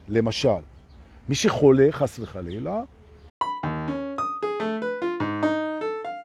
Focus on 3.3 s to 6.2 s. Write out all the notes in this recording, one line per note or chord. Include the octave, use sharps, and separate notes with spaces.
B5
D#2
C#4
D#6
G#4
A3
B4
F4
G#2
D#4
A4
F5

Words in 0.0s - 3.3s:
למשל, מי שחולה, חס וחלילה,